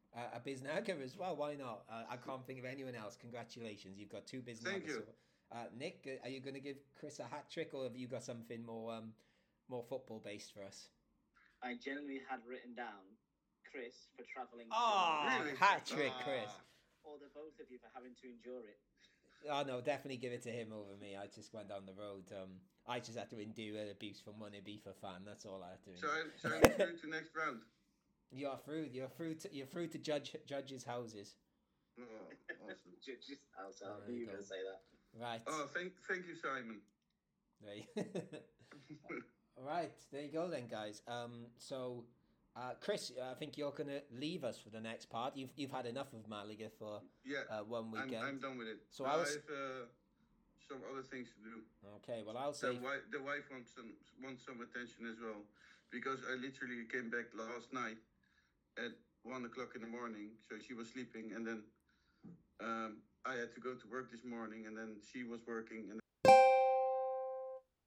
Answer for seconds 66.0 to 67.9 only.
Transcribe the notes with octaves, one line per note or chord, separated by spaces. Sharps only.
C5 G5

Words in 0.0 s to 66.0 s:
uh, a Biznaga as well. Why not? Uh, I can't think of anyone else. Congratulations, you've got two Biznagas. Thank you. So, uh, Nick, uh, are you going to give Chris a hat trick, or have you got something more um, more football based for us? I genuinely had written down Chris for travelling. Oh, Really? hat trick, Ah. Chris. Or the both of you for having to endure it. Oh no, definitely give it to him over me. I just went down the road. Um, I just had to endure abuse from one Ibiza fan. That's all I had to. Do. So. I'm, so I'm through to next round. You're through. You're through. To, you're through to judge judges' houses. Oh, awesome. Just, I was, I knew you you were going to say that. Right. Oh, thank, thank you, Simon. There you- right. There you go then, guys. Um. So, uh, Chris, I think you're gonna leave us for the next part. You've you've had enough of Malaga for Yeah, uh, one I'm, weekend. I'm done with it. So I was- have uh, some other things to do. Okay. Well, I'll The say. wife, the wife wants some wants some attention as well, because I literally came back last night at one o'clock in the morning. So she was sleeping, and then um, I had to go to work this morning, and then she was working, and